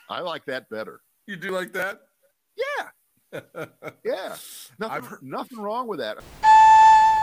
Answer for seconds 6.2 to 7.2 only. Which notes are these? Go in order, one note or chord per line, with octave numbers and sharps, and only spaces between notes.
A5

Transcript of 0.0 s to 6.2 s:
I like that better. You do like that? Yeah. yeah, nothing, heard- nothing wrong with that.